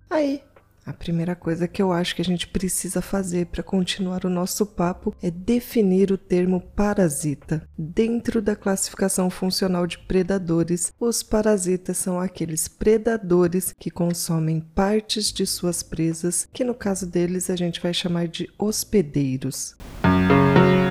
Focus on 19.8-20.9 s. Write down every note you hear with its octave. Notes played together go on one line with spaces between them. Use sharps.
F#2
C#3
F#3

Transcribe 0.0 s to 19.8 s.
Aí, a primeira coisa que eu acho que a gente precisa fazer para continuar o nosso papo é definir o termo parasita. Dentro da classificação funcional de predadores, os parasitas são aqueles predadores que consomem partes de suas presas, que no caso deles a gente vai chamar de hospedeiros.